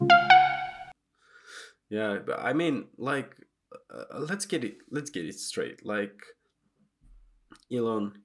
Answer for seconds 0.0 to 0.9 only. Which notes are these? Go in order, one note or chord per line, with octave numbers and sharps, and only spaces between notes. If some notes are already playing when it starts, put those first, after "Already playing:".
Already playing: C#3 G#3 F4
F5
F#5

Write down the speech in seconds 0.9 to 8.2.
Yeah, but I mean, like, uh, let's get it. Let's get it straight. Like, Elon